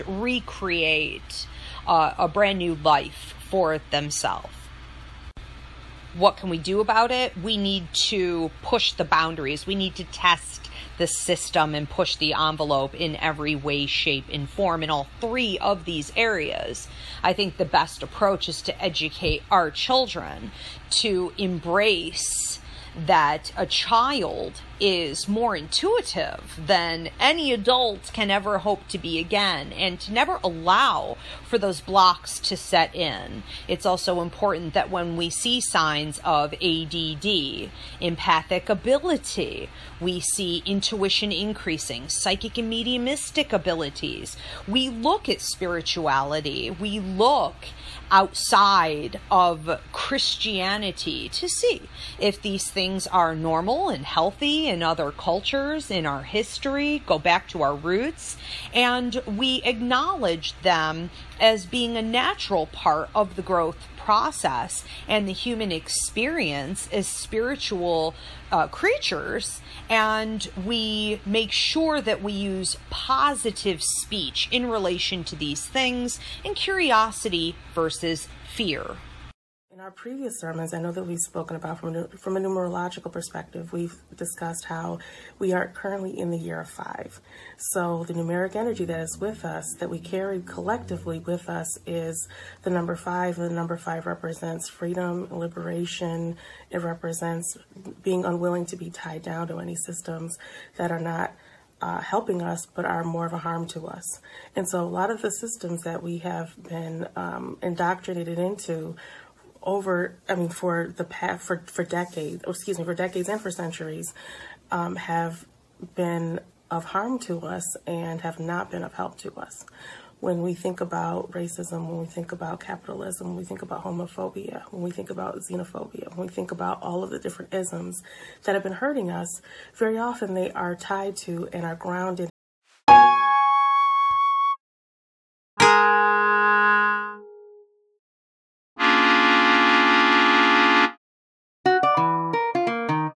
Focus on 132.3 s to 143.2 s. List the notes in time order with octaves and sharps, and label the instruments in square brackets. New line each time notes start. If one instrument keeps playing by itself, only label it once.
[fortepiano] G#5 [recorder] C#6
[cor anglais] G#3 [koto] G#4 A#4
[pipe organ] A#3 C#4 D4 F4 G#4
[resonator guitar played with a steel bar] F#4
D5
E3
A#4
F4
A#3
D#3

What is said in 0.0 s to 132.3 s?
recreate uh, a brand new life for themselves. What can we do about it? We need to push the boundaries. We need to test the system and push the envelope in every way, shape, and form in all three of these areas. I think the best approach is to educate our children to embrace that a child is more intuitive than any adult can ever hope to be again, and to never allow for those blocks to set in. It's also important that when we see signs of ADD, empathic ability, we see intuition increasing, psychic and mediumistic abilities, we look at spirituality, we look outside of Christianity to see if these things are normal and healthy in other cultures, in our history, go back to our roots, and we acknowledge them as being a natural part of the growth process and the human experience as spiritual uh, creatures and we make sure that we use positive speech in relation to these things and curiosity versus fear. In our previous sermons, I know that we've spoken about from a, from a numerological perspective, we've discussed how we are currently in the year of five. So the numeric energy that is with us, that we carry collectively with us, is the number five. The number five represents freedom, liberation. It represents being unwilling to be tied down to any systems that are not uh, helping us, but are more of a harm to us. And so, a lot of the systems that we have been um, indoctrinated into over, I mean, for the past, for, for decades, excuse me, for decades and for centuries, um, have been of harm to us and have not been of help to us. When we think about racism, when we think about capitalism, when we think about homophobia, when we think about xenophobia, when we think about all of the different isms that have been hurting us, very often they are tied to and are grounded